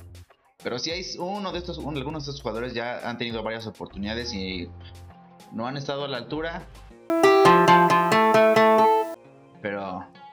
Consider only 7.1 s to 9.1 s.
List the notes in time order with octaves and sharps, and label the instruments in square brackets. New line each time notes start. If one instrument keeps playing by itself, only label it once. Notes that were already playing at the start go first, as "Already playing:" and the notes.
Already playing: [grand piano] E4
[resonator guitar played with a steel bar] G4
F3
F3
F3
A3
A3
A3
A4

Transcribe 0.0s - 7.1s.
pero si hay uno de estos, algunos de estos jugadores ya han tenido varias oportunidades y no han estado a la altura,